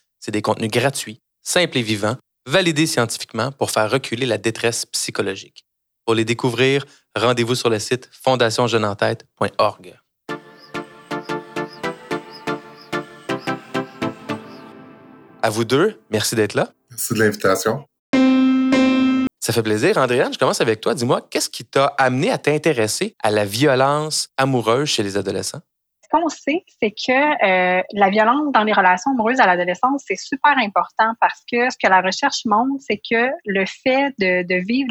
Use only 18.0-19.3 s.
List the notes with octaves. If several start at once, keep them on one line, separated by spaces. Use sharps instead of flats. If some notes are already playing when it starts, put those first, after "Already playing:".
C4
C4